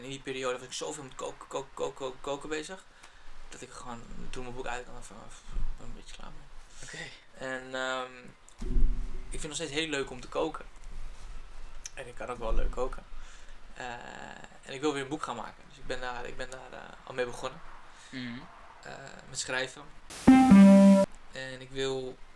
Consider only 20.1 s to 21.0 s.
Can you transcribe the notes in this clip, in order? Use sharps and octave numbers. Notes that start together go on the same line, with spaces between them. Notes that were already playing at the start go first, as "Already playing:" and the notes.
C4
G3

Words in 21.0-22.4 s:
En ik wil